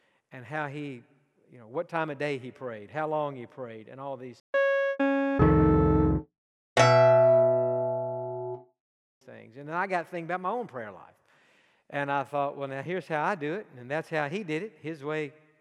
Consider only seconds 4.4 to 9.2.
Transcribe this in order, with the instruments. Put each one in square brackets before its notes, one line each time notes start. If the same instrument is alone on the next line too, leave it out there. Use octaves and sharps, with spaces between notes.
[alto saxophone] C#5
C#4
[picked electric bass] C2 F2 D#3 [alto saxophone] A4
[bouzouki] B2 E5